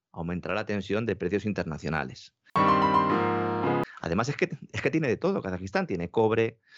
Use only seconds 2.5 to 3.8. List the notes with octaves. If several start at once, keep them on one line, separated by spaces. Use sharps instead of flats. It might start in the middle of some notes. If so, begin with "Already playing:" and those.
G2 D#3 G3 C4 C#6
C6
B5
C6
G#2 F3 A#3
C#3 F3 G#3 B3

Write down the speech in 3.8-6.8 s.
Además, es que, es que tiene de todo. Kazajistán tiene cobre,